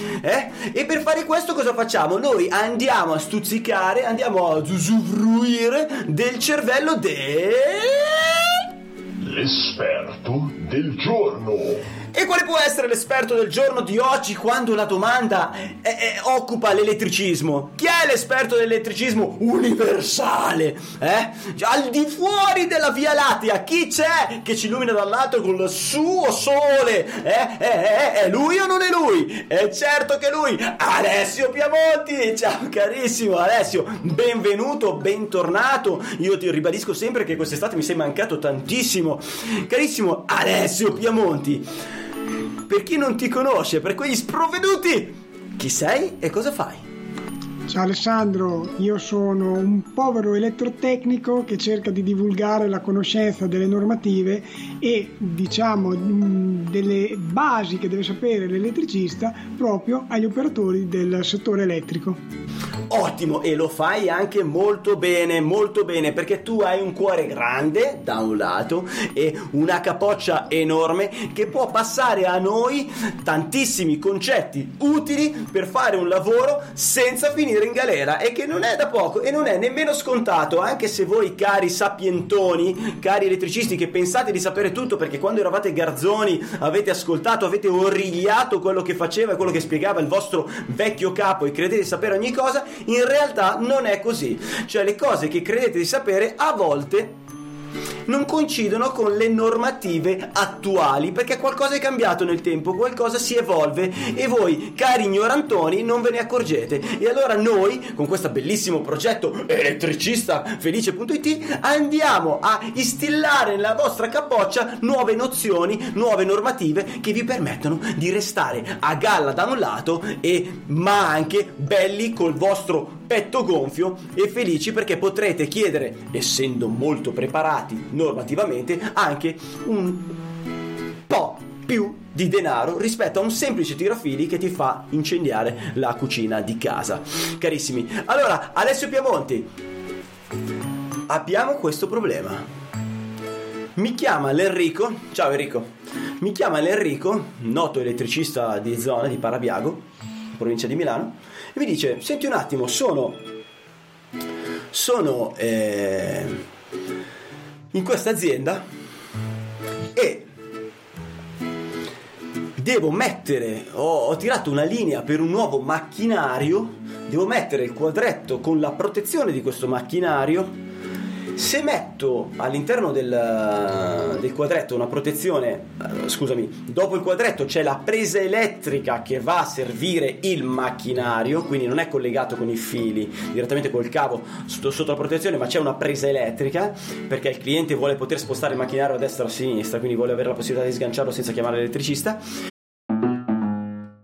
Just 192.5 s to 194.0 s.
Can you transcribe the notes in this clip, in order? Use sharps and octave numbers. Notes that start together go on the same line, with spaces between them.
A2
B2
A2
G#2